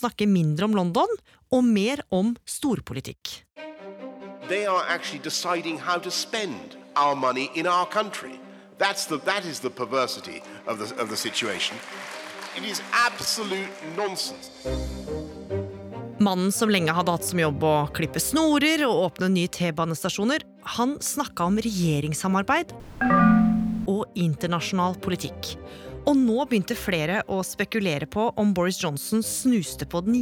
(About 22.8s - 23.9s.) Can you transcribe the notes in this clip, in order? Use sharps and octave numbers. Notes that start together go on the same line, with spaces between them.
B3
F3
A3